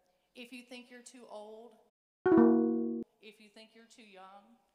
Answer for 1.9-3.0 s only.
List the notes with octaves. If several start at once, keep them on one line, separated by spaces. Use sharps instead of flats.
F#4
E4
A#3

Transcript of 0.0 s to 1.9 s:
If you think you're too old,